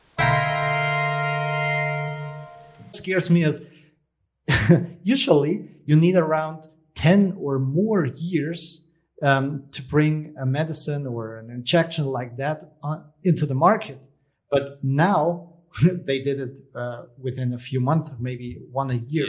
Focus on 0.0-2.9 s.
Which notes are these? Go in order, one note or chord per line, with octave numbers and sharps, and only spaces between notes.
D3 E4 A#4 D#5 F5 G5 A#5 C6